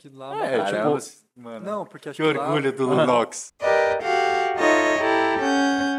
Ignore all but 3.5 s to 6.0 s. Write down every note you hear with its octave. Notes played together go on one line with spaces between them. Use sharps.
G4 A#4 B4 D5 D#5
F#4 G4 A4 F5 F#5
D#4 F4 A4 C#5 D#5 E5
E4 G4 A4 A#5
C#4 F#5 G6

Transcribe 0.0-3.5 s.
que lá, É, Caramba, tipo, mano. não, porque acho que que orgulho lá, do Lunox.